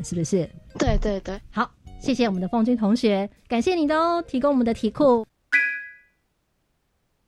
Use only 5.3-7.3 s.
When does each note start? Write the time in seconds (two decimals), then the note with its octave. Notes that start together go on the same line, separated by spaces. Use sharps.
5.52 F#6 G#6 B6 D7 D#7